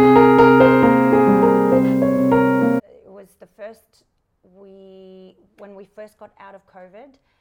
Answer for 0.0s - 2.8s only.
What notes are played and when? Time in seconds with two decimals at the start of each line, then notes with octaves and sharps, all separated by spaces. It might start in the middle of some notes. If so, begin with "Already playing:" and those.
Already playing: C3 G#4
0.16 A#4
0.38 C3 A#4
0.60 C5
0.83 A#3 A#4
1.13 G#4
1.27 G3
1.42 A#4
1.72 C3 C5
2.02 C#5
2.17 C3
2.32 A#4
2.61 A#3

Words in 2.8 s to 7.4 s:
It was the first we when we first got out of COVID.